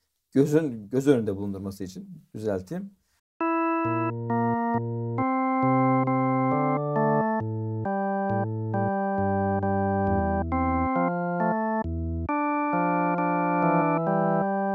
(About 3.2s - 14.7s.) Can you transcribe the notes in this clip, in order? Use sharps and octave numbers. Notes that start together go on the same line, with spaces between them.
E4
A#2
A#3
A#2
C4
C3
C4
D3
A3
A2
G3
A2
G3
G2
G3
E2
C4
F3
A3
E2
D4
F3
D4
E3
G3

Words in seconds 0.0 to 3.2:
gözün göz önünde bulundurması için düzelteyim.